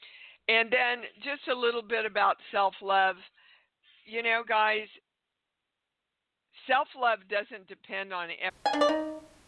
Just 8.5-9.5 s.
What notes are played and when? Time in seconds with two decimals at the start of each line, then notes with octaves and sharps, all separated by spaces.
8.66 G#5
8.73 D4
8.81 D5
8.89 D#4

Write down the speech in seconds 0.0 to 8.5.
And then just a little bit about self love. You know, guys, self love doesn't depend on